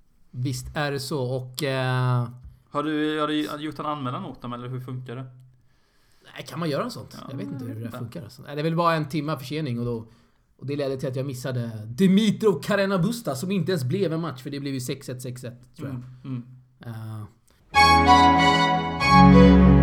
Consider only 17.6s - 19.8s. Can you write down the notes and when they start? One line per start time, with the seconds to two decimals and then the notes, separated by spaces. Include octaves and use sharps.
17.75 E2 E3 G#3 C#4 G#5 C#6
18.06 F#5 B5
18.38 F#5 B5
19.01 C#2 C#3 F#3 G#5 C#6
19.33 B4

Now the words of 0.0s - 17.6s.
Visst är det så och... Eh, Har du, har du gjort en anmälan mot dem eller hur funkar det? nej, kan man göra något sånt? Ja, jag vet inte hur det inte. funkar. Alltså. Nej, det är väl bara en timma försening och då... Och det ledde till att jag missade Dimitrov Carena Busta som inte ens blev en match för det blev ju 6-1, 6-1 tror jag. Mm, mm. Eh,